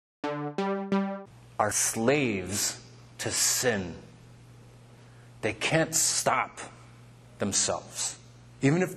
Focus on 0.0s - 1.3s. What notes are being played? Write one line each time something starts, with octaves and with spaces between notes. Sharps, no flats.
D3
G3
G3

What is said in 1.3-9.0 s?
are slaves to sin. They can't stop themselves. Even if